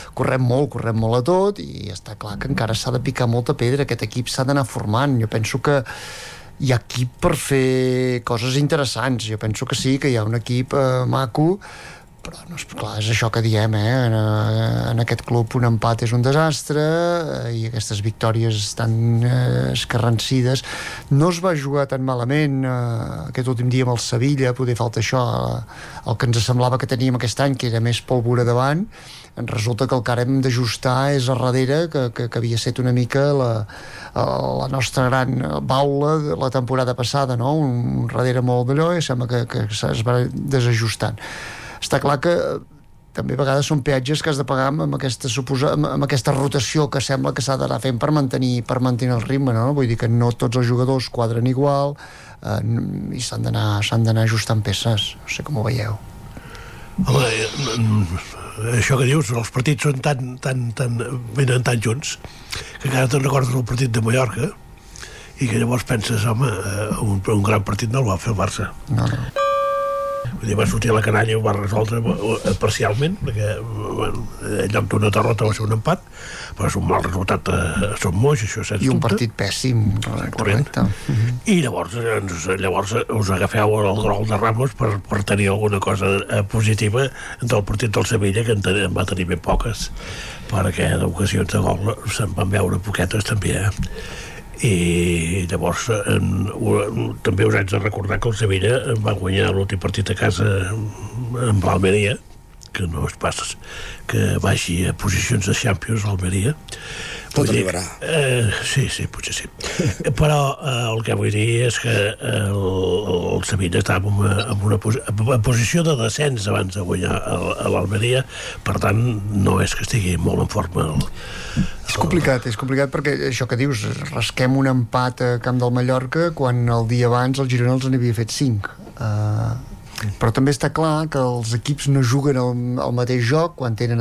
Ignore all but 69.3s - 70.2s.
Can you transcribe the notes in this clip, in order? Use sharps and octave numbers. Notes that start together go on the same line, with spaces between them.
C#5 D6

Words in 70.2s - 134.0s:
Vull dir, va sortir a la canalla i ho va resoldre eh, parcialment, perquè bueno, en lloc d'una derrota va ser un empat, però és un mal resultat a, a Som Moix, això sens I un dubte. partit pèssim, correcte. I llavors, ens, llavors us agafeu el gol de Ramos per, per tenir alguna cosa eh, positiva del partit del Sevilla, que en, ten, en va tenir ben poques, perquè d'ocasions de gol se'n van veure poquetes també, eh? I llavors en, ho, també us haig de recordar que el Sevilla va guanyar l'últim partit a casa amb l'Almeria que no es passa que vagi a posicions de Champions l'Almeria Tot Vull dir, arribarà. Eh, sí, sí, potser sí. Però eh, el que vull dir és que eh, el, el Sevilla estava en una, en una posi en posició de descens abans de guanyar el- a l'Almeria, per tant, no és que estigui molt en forma el, És complicat, és complicat perquè això que dius, rasquem un empat a Camp del Mallorca quan el dia abans el Girona els n'havia fet 5. Uh, però també està clar que els equips no juguen el, el mateix joc quan tenen